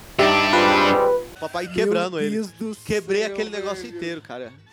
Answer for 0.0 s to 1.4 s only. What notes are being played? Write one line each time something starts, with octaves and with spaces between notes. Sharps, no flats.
G2 D4 D#4 G4 E5
G3 G#3 C4 F4 B4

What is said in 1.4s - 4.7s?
papai ir quebrando Meu ele. Deus do Quebrei céu, aquele negócio velho. inteiro, cara.